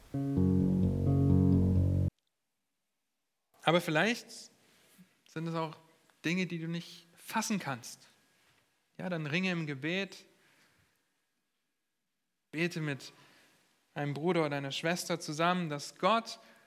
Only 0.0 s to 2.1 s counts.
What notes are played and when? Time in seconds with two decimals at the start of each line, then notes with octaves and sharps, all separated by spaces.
0.14 C#3
0.37 F#2
0.60 F#1
0.83 F#1
1.07 C#3
1.30 F#2
1.52 F#1
1.75 F#1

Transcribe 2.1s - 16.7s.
Aber vielleicht sind es auch Dinge, die du nicht fassen kannst. Ja, dann ringe im Gebet, bete mit einem Bruder oder einer Schwester zusammen, dass Gott